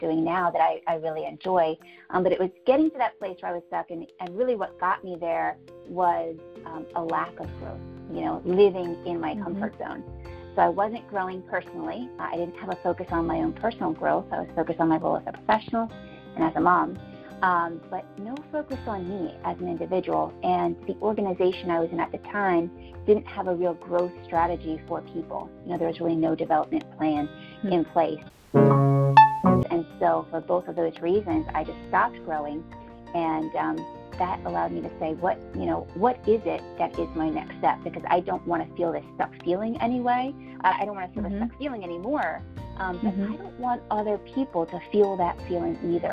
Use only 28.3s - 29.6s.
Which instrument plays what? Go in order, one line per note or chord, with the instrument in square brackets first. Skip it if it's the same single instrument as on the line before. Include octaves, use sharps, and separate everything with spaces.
[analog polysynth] C#3 [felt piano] E3 A3 D4
[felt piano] C#6
[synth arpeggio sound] A5
[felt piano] F1 E2 C#6 [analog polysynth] F#3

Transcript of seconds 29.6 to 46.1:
And so, for both of those reasons, I just stopped growing. And um, that allowed me to say, what, you know, what is it that is my next step? Because I don't want to feel this stuck feeling anyway. Uh, I don't want to feel mm-hmm. this stuck feeling anymore. Um, but mm-hmm. I don't want other people to feel that feeling either.